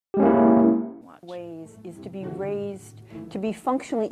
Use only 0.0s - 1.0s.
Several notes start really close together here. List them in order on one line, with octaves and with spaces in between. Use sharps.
G4 G#3 C#4 A#3 E4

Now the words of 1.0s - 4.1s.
watch? Ways is to be raised to be functionally